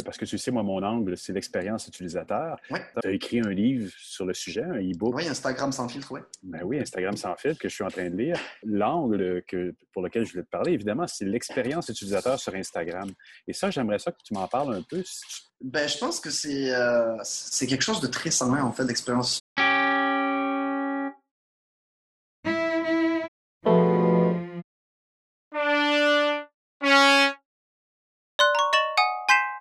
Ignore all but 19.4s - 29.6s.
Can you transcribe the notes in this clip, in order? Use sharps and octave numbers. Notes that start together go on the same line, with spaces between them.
C#4 G4
E4
E4
C#2 G2 B2 F3 A3
D4
C#4
D5 C6 F#6
A#5 C#6
D#5 C#6 A6 E7 F#7
F#5 G#5 D#6
G#5 C6 G6 B6 C7 E7